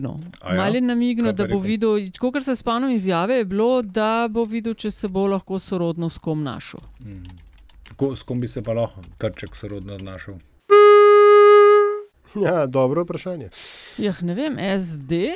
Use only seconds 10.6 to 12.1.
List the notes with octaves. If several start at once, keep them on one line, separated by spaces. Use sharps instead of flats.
G#4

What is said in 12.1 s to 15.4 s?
Ja, dobro vprašanje. Jah, ne vem, SD,